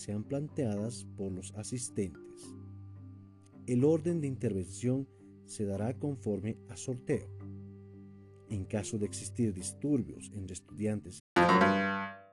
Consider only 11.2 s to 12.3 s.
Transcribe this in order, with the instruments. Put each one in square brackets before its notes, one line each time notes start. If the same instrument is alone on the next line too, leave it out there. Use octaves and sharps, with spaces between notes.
[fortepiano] F2
F3
F#2
F#3
G2